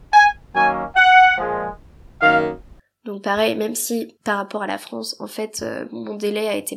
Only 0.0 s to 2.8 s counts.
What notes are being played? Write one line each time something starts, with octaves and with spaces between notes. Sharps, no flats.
G#5
D#3 F#3 A#3 C#4 G#5
F#5
A#2 F3 G#3
F#2 D#3 A#3 F5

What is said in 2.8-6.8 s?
Donc pareil, même si par rapport à la France, en fait, mon délai a été